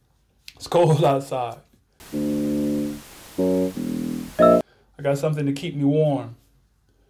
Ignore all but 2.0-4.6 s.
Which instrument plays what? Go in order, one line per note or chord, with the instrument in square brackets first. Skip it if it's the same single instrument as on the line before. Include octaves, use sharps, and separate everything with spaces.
[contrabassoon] D2
F#2
E1
[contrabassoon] A#1 [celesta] D#5 E5 E6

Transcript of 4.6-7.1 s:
I got something to keep me warm.